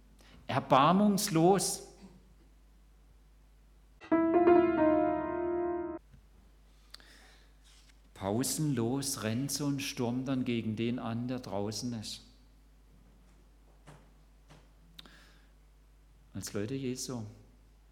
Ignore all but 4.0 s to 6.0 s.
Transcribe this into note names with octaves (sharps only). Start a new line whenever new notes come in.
E4
F4
F4
E4
D#4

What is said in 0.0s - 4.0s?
erbarmungslos.